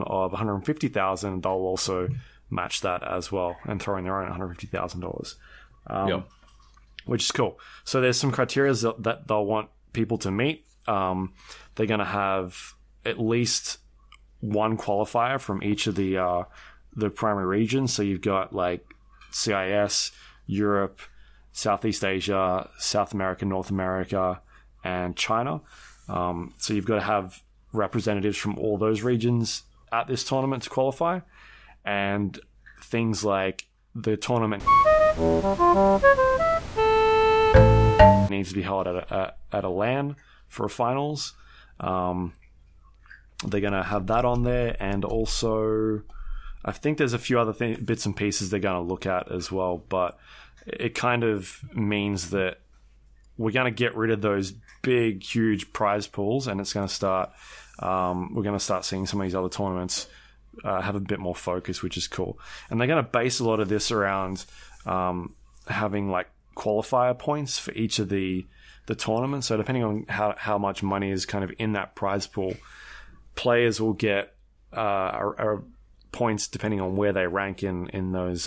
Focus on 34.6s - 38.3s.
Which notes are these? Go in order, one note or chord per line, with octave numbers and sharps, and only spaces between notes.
C#6
D#5
D#5
E2
G3
F4
G3
C#5
C5
E5
A4
A1 A2 A4 C5
G2 D#5 A5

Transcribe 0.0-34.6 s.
of one hundred fifty thousand. They'll also match that as well and throw in their own one hundred fifty thousand um, dollars. Yep which is cool. So there's some criteria that they'll want people to meet. Um, they're going to have at least one qualifier from each of the uh, the primary regions. So you've got like CIS, Europe, Southeast Asia, South America, North America, and China. Um, so you've got to have representatives from all those regions at this tournament to qualify, and things like the tournament